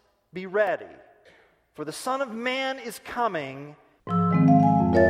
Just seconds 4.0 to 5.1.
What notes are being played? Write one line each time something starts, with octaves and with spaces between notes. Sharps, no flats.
G#2 F3 E6
D#3 G#3 C4
F5
F5 G#5
F2
F4 A#4 C#5 E5 A6